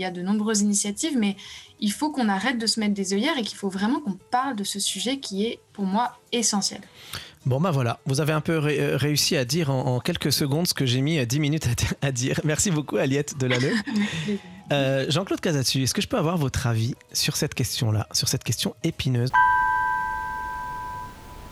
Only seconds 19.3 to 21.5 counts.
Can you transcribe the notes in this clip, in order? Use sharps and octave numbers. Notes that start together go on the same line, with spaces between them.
A5 B5 G6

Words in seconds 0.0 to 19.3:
a de nombreuses initiatives, mais il faut qu'on arrête de se mettre des œillères et qu'il faut vraiment qu'on parle de ce sujet qui est pour moi essentiel. Bon bah voilà, vous avez un peu ré- euh, réussi à dire en, en quelques secondes ce que j'ai mis euh, 10 minutes à, à dire. Merci beaucoup Aliette Delalleux. Euh, Jean-Claude Casatsu, est-ce que je peux avoir votre avis sur cette question-là, sur cette question épineuse